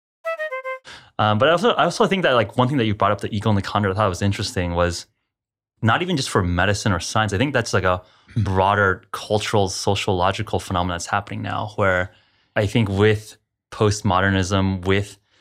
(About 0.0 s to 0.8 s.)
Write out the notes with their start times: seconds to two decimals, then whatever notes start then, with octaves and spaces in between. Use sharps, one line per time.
0.25 E5
0.38 D#5
0.50 C5
0.63 C5